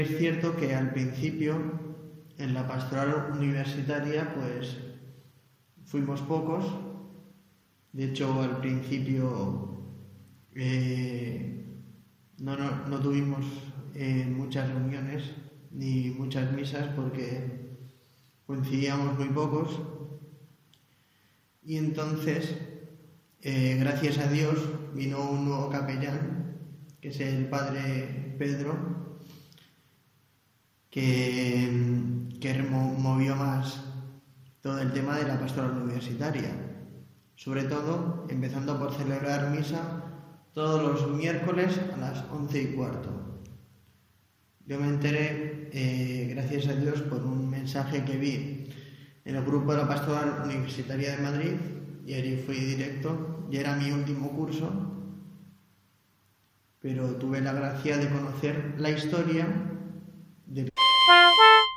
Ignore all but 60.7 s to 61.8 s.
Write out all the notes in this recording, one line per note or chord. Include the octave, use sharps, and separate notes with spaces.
C6
F4
A4